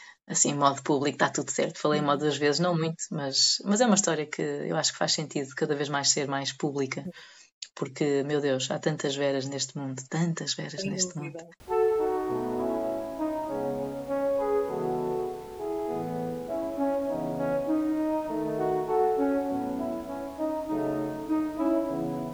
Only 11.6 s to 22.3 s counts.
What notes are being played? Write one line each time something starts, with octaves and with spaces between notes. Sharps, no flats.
F#4 A4
D#4 F#4
B2 A3
C#4 E4
D#4
C#3 G#3 B3 C#4
C#4
C#4
G#4 B4
C#3 E3 G#3 B3 F#4 A4
E4 G#4
A2 E3 B3
C#4 E4
C#4
C#3 E3 B3 D#4
C#4
D#4
D#3 A3
D#4 F#4
F#4 A4
C#4
A2 F#3 B3
C#4 E4
C#4
D#4
C#3 F#3 A3 D#4
D#4
C#4 E4
C#3 E3 B3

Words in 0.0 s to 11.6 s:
assim, em modo público, está tudo certo. Falei uma ou duas vezes, não muito, mas, mas é uma história que eu acho que faz sentido cada vez mais ser mais pública porque, meu Deus, há tantas veras neste mundo, tantas veras sem neste dúvida, mundo.